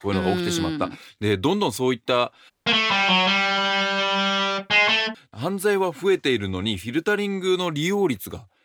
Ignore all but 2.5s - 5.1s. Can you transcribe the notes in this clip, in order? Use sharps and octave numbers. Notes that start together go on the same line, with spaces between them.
A#3
A3
G3
F#3
G3
G#3
A3